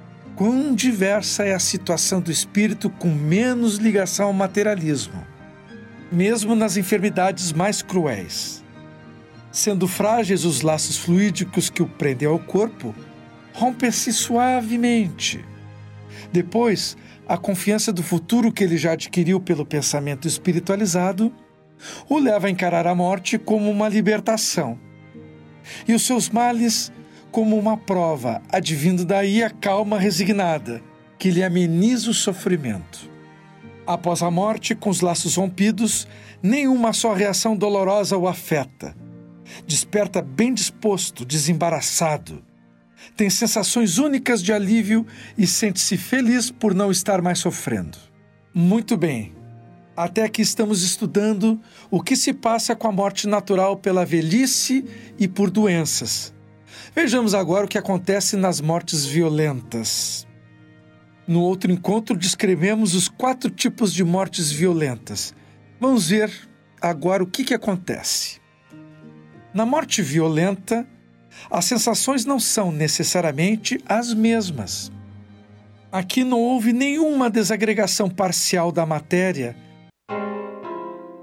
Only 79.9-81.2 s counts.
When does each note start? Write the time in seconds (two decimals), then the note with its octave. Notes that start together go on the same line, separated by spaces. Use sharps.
80.09 G3 G#3 C4 C#4
80.63 F3 E4 F4